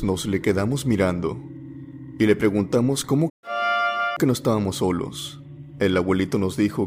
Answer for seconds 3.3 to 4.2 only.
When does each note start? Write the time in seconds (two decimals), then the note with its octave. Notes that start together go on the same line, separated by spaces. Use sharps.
3.48 D5 F5